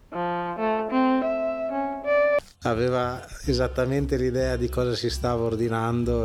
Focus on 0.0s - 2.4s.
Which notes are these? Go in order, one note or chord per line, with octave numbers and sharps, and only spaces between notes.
F3
A3
C4
E5
C#4
D5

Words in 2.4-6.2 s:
aveva esattamente l'idea di cosa si stava ordinando.